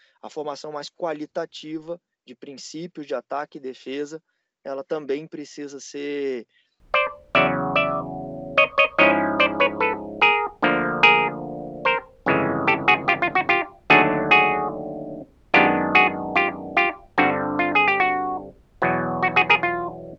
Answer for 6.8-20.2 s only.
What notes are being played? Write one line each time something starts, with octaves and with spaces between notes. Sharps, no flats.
C5 D5
E2 C#3 F#3 D5 E5
D5 E5
C#5 D#5
C#5 D#5
G#2 F3 G#3 C#4 E4 C#5 D#5
C5 D5
B4 C#5
A4 B4
G#4 A#4
D2 D3 F3 A#3
G#4 A#4
A#4 C5
G1 F2 C#3 E3 G#3
G4 A4
F#4 G#4
F4 G4
F4
F#4
F4 G4
D#2 D3 F#3 A3 D4 F#4 G#4
F#4 G#4
F#2 D#3 G#3 B3 D4 F4 G4
F#4 G#4
F4 G4
F4 G4
G2 D3 G3 C4 F4 F#4
F4
G#4
G4
F#4
E2 B2 F#3
F#4
F#4 G#4
G#4 A#4
F4